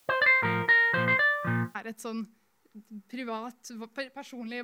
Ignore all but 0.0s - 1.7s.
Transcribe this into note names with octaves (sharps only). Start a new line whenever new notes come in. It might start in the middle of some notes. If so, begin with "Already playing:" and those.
C5
D5
C5
A2 F3 A#4
A#4
A#2 F3 C5
C5
D5
A#2 F3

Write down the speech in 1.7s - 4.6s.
er et sånn privat, personlig